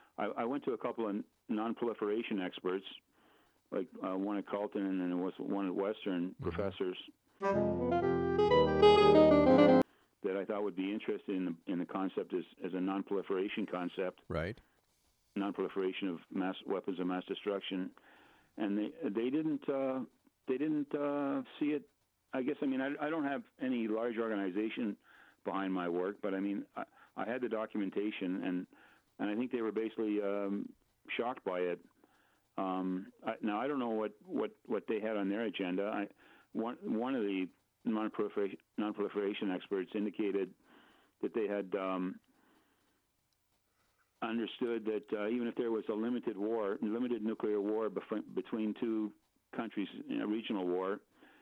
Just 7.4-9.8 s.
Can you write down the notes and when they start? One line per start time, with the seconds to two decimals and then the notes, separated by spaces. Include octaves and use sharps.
7.42 G3
7.50 F2 C3 F3 G#3
7.74 B3
7.88 F4
7.99 F2 C3 F3 G4
8.36 G#4
8.47 D#2 D#3 G3 B4
8.64 G4
8.80 G#4
8.95 D#2 D#3 G3 G#4
9.12 D#4
9.28 D4
9.43 G#2 F3 C4
9.55 D4
9.65 C4